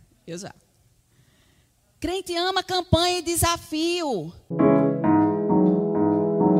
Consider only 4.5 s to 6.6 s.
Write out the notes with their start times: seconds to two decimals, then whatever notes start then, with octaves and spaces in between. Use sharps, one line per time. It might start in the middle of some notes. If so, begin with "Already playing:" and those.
Already playing: C#3 E3
4.59 G#3 C#4 E4
5.04 G#2 E3 G#3
5.49 D#3 F#3
5.95 G#2
6.40 D#3 F#3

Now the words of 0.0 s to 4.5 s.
Eu já. Crente ama campanha e desafio.